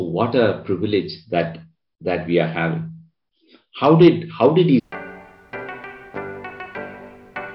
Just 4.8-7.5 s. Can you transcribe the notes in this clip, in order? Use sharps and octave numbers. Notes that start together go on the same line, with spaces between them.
F#2 F#3 A3 D4 G4
C2 B2 G3 D4 G4
F#4
G4
G1 G2 D3 G3 D4
F#4
F#4
G1 G2 D3 G3 G4
B2 G3 D4 F#4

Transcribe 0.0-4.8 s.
what a privilege that that we are having. How did how did he